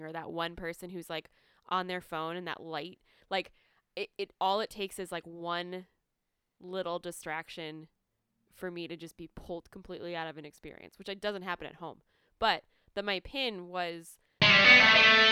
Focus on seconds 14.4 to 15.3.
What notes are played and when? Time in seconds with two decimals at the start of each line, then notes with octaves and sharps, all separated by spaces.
14.42 G#3
14.50 G3
14.64 B3
14.80 A3
14.95 A3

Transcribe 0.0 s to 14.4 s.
Or that one person who's like on their phone and that light, like it. It all it takes is like one little distraction for me to just be pulled completely out of an experience, which it doesn't happen at home. But that my pin was